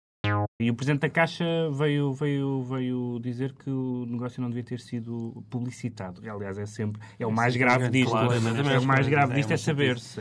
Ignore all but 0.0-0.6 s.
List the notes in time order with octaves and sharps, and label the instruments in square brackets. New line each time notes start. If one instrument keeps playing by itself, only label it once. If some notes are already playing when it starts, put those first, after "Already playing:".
[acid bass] G#2